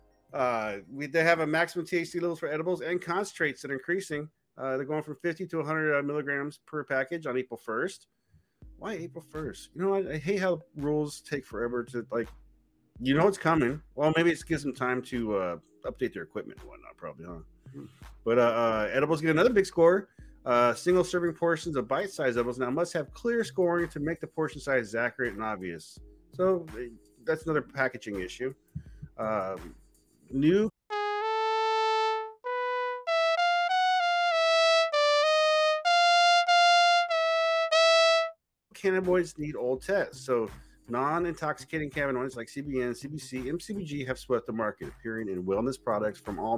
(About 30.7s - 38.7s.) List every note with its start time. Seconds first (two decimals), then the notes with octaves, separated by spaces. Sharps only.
30.90 G#4
31.21 A4
32.45 B4
33.07 E5
33.37 F5
33.69 F#5
34.00 F5
34.31 E5
34.93 D5
35.23 D#5
35.85 F5
36.48 F5
37.10 E5
37.72 E5